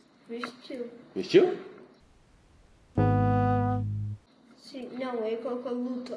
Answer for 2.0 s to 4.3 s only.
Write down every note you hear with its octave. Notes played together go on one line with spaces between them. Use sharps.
G#1 G#2 B3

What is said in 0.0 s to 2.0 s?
Vestiu. Vestiu?